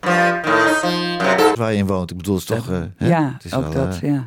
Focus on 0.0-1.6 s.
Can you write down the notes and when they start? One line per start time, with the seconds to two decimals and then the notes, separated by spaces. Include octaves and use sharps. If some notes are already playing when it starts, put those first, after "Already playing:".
0.03 G2 F3
0.44 A2 D#3
0.67 D#4
0.83 F3
1.20 F#2 C3
1.38 G#2 A4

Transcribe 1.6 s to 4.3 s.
waar je in woont. Ik bedoel, het is toch... eh, hè? Ja, het is ook dat, eh, ja.